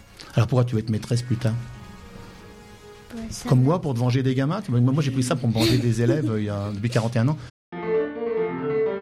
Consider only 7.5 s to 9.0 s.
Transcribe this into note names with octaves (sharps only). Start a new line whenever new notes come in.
F3
A3
D4
A#3
A3
F3
C3
D3
A3
G3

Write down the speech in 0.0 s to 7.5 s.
Alors pourquoi tu veux être maîtresse plus tard ça Comme va. moi, pour te venger des gamins Moi, j'ai pris ça pour me venger des élèves euh, il y a, depuis 41 ans.